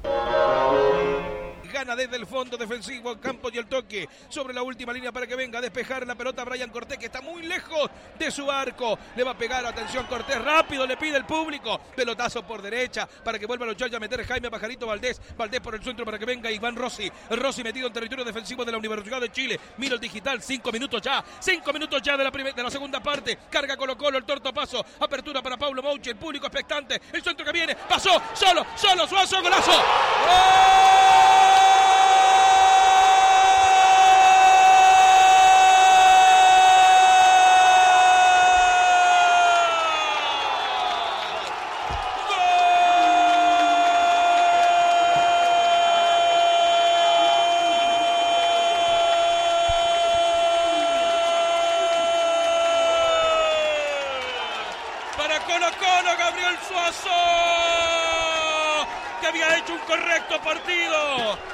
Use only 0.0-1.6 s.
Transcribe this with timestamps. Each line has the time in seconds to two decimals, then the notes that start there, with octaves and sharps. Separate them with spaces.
0.04 A#2 C#5
0.26 A#2
0.33 D#5
0.47 C3
0.62 C5
0.69 C#3
0.91 F3